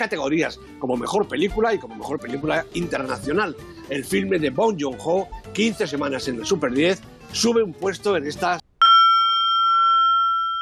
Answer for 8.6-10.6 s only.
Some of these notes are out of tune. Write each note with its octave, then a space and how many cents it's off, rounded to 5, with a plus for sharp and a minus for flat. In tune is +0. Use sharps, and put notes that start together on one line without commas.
E6 +40